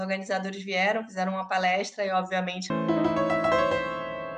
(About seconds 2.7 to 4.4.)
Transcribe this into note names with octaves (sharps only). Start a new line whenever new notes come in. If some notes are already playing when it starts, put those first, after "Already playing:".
Already playing: E3 A3 C#4 C5
E4
D#4
E4
C#5
E5
E5
C5
C#5
C5